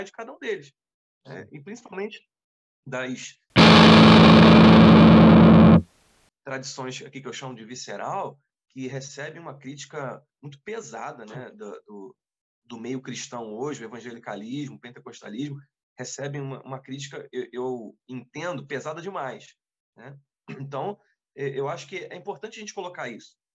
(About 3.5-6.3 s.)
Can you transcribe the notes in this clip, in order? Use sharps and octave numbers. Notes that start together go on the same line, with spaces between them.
F2 E3 A3 G#4